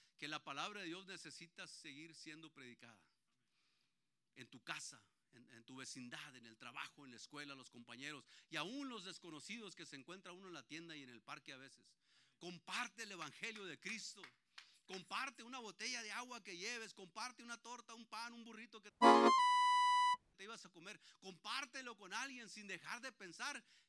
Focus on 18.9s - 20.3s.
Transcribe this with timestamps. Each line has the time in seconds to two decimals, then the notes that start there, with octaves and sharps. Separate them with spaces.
19.02 A#3 C#4 F4 G#4 B5
19.13 C6
19.26 C6
19.38 B5